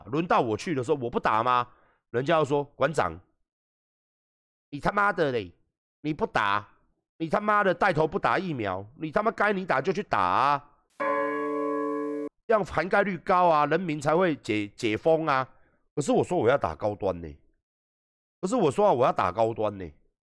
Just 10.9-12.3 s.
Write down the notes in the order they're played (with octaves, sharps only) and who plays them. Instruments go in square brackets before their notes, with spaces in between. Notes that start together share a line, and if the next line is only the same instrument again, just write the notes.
[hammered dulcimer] D3 C#5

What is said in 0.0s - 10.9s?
轮到我去的时候，我不打吗？人家要说馆长，你他妈的嘞，你不打，你他妈的带头不打疫苗，你他妈该你打就去打啊！